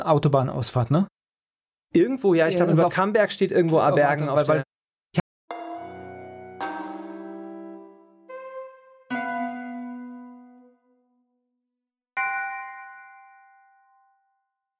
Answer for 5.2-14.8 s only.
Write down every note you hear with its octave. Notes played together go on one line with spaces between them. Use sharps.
E4 F5
F#2 B2 F#5
F#3 G3 D#4 E4 G4
C5
B3 F5
G5 C6 F#6 A#6 C7 D7